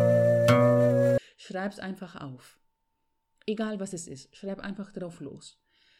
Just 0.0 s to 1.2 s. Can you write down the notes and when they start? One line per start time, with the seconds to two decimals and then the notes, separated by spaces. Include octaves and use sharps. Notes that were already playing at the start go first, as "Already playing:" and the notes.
Already playing: A#2 F3 D5
0.48 B2
0.91 C#5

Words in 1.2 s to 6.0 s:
schreib's einfach auf. Egal was es ist, schreib einfach drauf los.